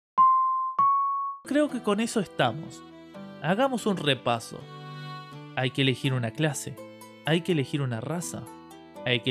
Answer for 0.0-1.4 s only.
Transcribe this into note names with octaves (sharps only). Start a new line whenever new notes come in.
C6
C#6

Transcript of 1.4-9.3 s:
creo que con eso estamos. Hagamos un repaso. Hay que elegir una clase, hay que elegir una raza, hay que